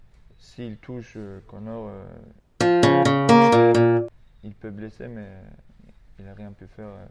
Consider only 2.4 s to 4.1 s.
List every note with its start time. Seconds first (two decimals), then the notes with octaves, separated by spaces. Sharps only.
2.60 F3
2.83 C#3
3.05 C#3
3.29 A#3
3.52 A#2
3.75 A#2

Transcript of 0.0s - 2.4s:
s'il touche euh, Connor, euh,